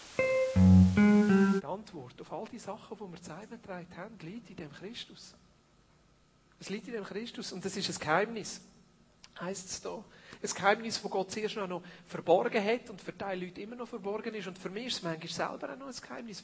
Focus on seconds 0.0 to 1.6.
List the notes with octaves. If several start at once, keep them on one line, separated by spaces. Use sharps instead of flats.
C5
F#2
G#3
G3